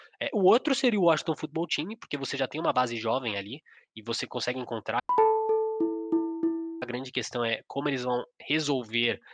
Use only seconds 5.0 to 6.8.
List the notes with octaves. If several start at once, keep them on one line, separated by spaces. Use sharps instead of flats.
B5
A4 A5
A4
E4
E4
E4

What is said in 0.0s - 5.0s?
É, o outro seria o Washington Football Team, porque você já tem uma base jovem ali e você consegue encontrar.